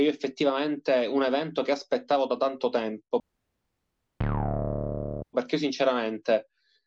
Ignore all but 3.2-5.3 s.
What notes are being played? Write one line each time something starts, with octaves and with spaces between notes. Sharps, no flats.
D1